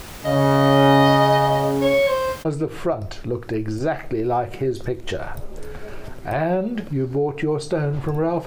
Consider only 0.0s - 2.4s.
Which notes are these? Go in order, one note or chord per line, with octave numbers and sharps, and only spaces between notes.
C#3 D#5
C#5
C5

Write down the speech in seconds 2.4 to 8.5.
as the front looked exactly like his picture. And you bought your stone from Ralph